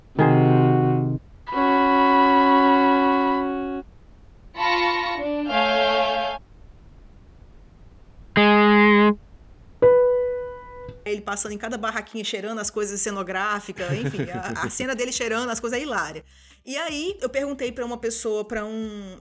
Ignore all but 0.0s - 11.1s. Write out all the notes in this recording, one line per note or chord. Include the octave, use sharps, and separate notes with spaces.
C3 D#3 F#4 G#4 C5
C#4 F#4 B5
F4 A5 B5 C#6 A#6 C#7
D4
A3 C#5 F5 G#5 G6
G#3
B4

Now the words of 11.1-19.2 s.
ele passando em cada barraquinha cheirando as coisas cenográficas, enfim, a, a cena dele cheirando as coisas é hilária. E aí eu perguntei para uma pessoa, para um.